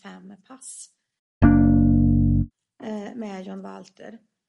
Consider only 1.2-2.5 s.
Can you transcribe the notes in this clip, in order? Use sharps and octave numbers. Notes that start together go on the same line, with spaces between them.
F#1 A#3 D4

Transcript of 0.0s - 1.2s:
fem pass